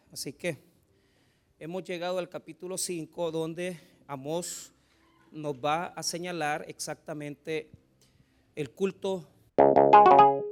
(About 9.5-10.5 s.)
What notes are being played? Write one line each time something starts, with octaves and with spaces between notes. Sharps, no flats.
C#2
C#2
G#3 G#4
F#4
C#3
G#4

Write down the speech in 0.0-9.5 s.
Así que hemos llegado al capítulo 5, donde Amós nos va a señalar exactamente el culto